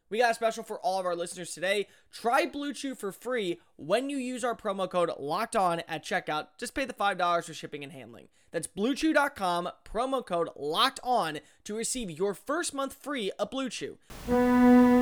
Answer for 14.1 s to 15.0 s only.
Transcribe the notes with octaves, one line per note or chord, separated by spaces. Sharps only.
B3